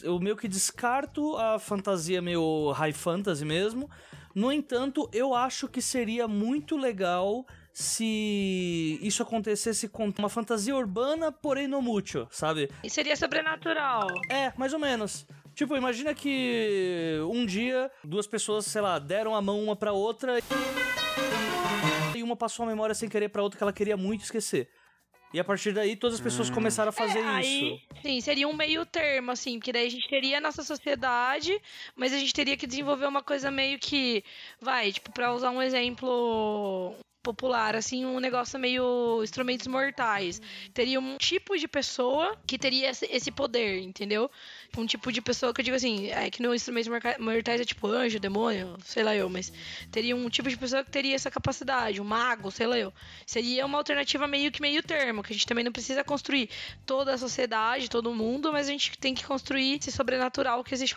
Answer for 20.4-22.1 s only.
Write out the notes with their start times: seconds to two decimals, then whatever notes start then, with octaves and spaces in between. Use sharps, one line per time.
20.50 B3
20.76 B4
20.97 D#5
21.17 B3
21.31 G#3
21.48 F4
21.64 G3
21.82 D3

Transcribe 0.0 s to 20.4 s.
Eu meio que descarto a fantasia meio high fantasy mesmo. No entanto, eu acho que seria muito legal se isso acontecesse com uma fantasia urbana, porém no mútil, sabe? E seria sobrenatural. É, mais ou menos. Tipo, imagina que um dia duas pessoas, sei lá, deram a mão uma pra outra